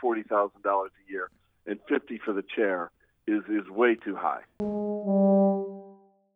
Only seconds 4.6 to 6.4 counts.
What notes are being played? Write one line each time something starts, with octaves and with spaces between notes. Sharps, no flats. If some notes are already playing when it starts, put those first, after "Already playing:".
Already playing: G#3
G3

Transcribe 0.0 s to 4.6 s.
$40,000 a year and 50 for the chair is, is way too high.